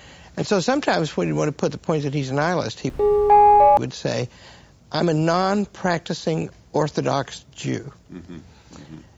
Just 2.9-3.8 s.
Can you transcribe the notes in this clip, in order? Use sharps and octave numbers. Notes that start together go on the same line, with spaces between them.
G#4
G#5
D5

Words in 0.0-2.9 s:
And so sometimes when he want to put the point that he's a nihilist, he